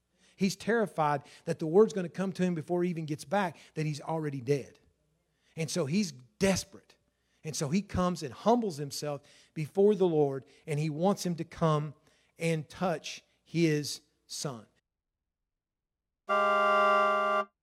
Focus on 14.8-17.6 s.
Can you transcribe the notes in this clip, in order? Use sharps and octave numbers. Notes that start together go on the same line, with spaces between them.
G#3 G4 F5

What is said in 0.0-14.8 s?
He's terrified that the word's going to come to him before he even gets back that he's already dead. And so he's desperate. And so he comes and humbles himself before the Lord, and he wants him to come and touch his son.